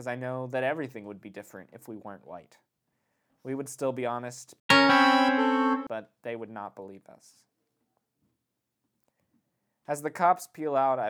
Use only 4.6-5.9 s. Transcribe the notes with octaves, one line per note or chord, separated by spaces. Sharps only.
C#4 A#4
C4 C#5 G5 B5 E6
A4